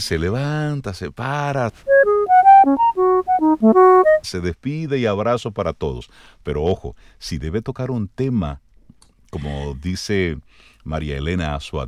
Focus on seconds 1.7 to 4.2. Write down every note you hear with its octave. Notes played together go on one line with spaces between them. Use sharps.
C#5
G#4
F#5
G5
C#4
A#5
F#4
F#5
D#4
A3
F#4
D#5